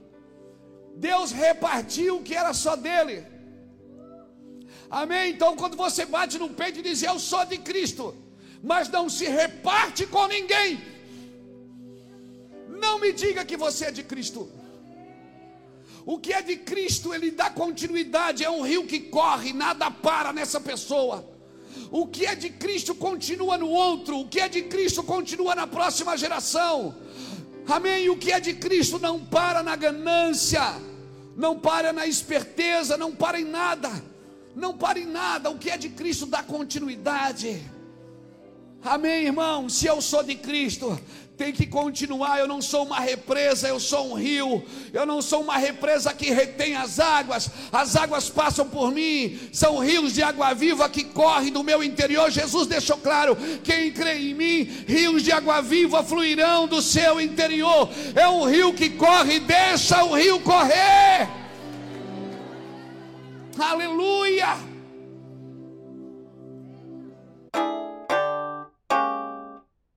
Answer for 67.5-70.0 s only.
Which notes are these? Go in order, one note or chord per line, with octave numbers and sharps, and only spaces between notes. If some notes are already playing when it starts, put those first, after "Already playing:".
A3 D4 E4 G#4
D3 D4 G4
G#3 A#3 C#4 G4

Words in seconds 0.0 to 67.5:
Deus repartiu o que era só dele. Amém? Então, quando você bate no peito e diz: Eu sou de Cristo, mas não se reparte com ninguém, não me diga que você é de Cristo. O que é de Cristo, ele dá continuidade, é um rio que corre, nada para nessa pessoa. O que é de Cristo continua no outro, o que é de Cristo continua na próxima geração. Amém? O que é de Cristo não para na ganância, não para na esperteza, não para em nada. Não para em nada. O que é de Cristo dá continuidade. Amém, irmão? Se eu sou de Cristo, tem que continuar. Eu não sou uma represa, eu sou um rio. Eu não sou uma represa que retém as águas. As águas passam por mim. São rios de água viva que correm do meu interior. Jesus deixou claro: quem crê em mim, rios de água viva fluirão do seu interior. É um rio que corre, deixa o rio correr. Aleluia.